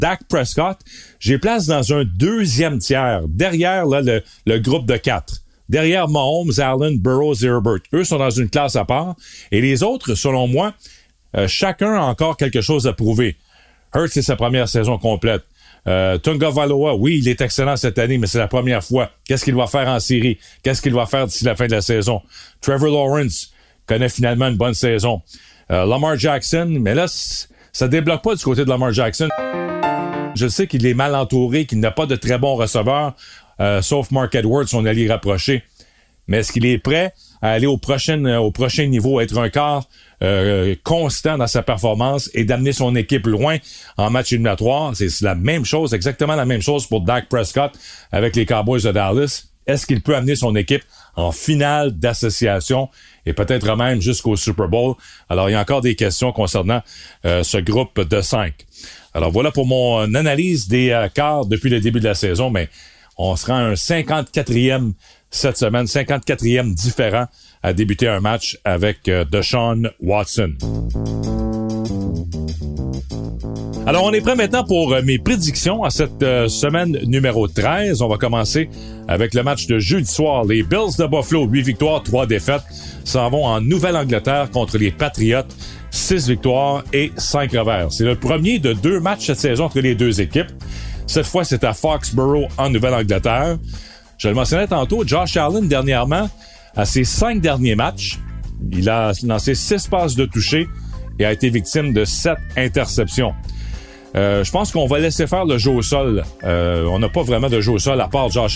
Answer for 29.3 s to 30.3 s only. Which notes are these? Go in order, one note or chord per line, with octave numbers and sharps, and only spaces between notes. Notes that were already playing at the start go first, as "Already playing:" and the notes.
Already playing: D#5 G5
C4
F3
D#4
D3 F5 A5
F3
D3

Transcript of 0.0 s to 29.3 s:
Dak Prescott, j'ai place dans un deuxième tiers, derrière là, le, groupe de quatre. Derrière Mahomes, Allen, Burroughs et Herbert. Eux sont dans une classe à part. Et les autres, selon moi, euh, chacun a encore quelque chose à prouver. Hurts, c'est sa première saison complète. Euh, Tunga oui, il est excellent cette année, mais c'est la première fois. Qu'est-ce qu'il va faire en série? Qu'est-ce qu'il va faire d'ici la fin de la saison? Trevor Lawrence connaît finalement une bonne saison. Euh, Lamar Jackson, mais là, ça débloque pas du côté de Lamar Jackson.